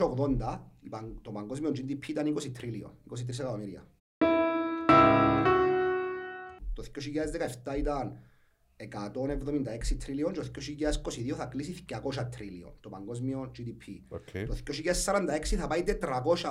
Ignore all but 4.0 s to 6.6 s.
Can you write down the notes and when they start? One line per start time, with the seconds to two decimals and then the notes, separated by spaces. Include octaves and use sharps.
4.21 E4
4.89 D1 C#2 E4 E6
5.45 F#4